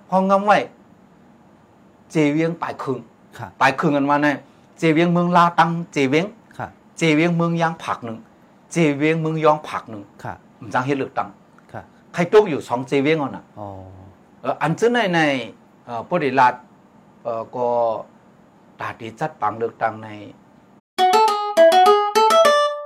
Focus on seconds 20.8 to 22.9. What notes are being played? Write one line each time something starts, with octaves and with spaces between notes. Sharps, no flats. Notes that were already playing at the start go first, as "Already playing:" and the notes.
F#4
A4
G#4
E4
F#4
G#4
A4
E5
D5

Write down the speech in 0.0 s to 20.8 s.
พ้องกำไว้เจเวียงปลายครึ่งค่ะปลายครึ่งกันมาเนี่ยเจเวียงเมืองลาตั้งเจเวียงค่ะเจเวียงเมืองยางผักหนึ่งเจเวียงเมืองยองผักหนึ่งค่ะมันจังเฮ็ดเลือกตั้งค่ะใครตกอยู่สองเจเวียงอะน่ะอ๋อเอออันซึ่งในในเอ่อปฏิรัฐเอ่อก็ตาดีจัดปังเลือกตั้งใน